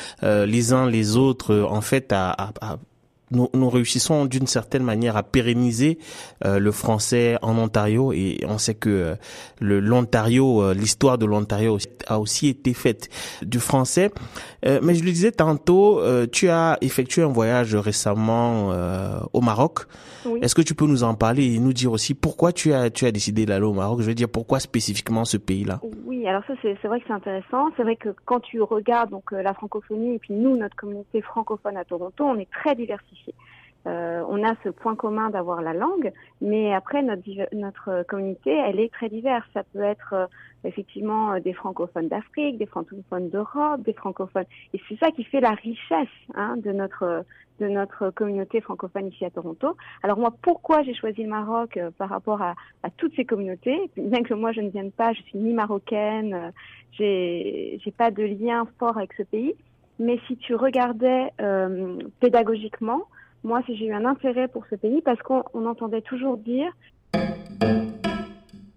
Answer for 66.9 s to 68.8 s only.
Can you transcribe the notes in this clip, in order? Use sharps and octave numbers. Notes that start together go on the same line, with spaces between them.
E3
A2
E4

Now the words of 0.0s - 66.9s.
les uns les autres en fait à nous, nous, réussissons d'une certaine manière à pérenniser euh, le français en Ontario et on sait que euh, le l'Ontario, euh, l'histoire de l'Ontario a aussi été faite du français. mais je le disais tantôt, tu as effectué un voyage récemment au Maroc. Est-ce que tu peux nous en parler et nous dire aussi pourquoi tu as tu as décidé d'aller au Maroc? Je veux dire pourquoi spécifiquement ce pays-là? Oui, alors ça c'est vrai que c'est intéressant. C'est vrai que quand tu regardes donc la francophonie et puis nous notre communauté francophone à Toronto, on est très diversifié euh, on a ce point commun d'avoir la langue, mais après notre notre communauté, elle est très diverse. Ça peut être euh, effectivement euh, des francophones d'Afrique, des francophones d'Europe, des francophones, et c'est ça qui fait la richesse hein, de notre de notre communauté francophone ici à Toronto. Alors moi, pourquoi j'ai choisi le Maroc par rapport à, à, toutes ces communautés? Bien que moi je ne vienne pas, je suis ni marocaine, j'ai j'ai pas de lien fort avec ce pays. Mais si tu regardais euh, pédagogiquement, moi, j'ai eu un intérêt pour ce pays parce qu'on entendait toujours dire